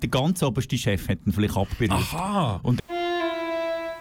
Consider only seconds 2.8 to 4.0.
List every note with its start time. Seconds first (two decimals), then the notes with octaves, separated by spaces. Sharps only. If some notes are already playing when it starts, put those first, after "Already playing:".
2.90 F4
3.20 E4